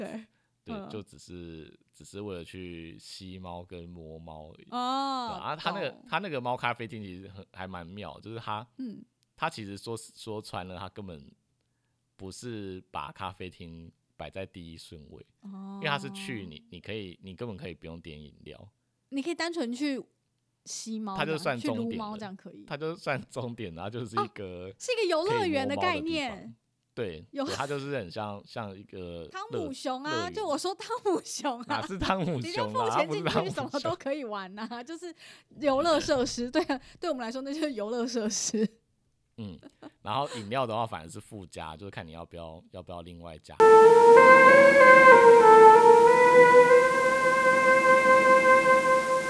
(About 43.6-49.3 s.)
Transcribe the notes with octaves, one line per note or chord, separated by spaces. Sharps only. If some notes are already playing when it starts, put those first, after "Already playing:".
Already playing: A4
A#4
C5
C#5
C5
A#4
A4
A#4
B4
C5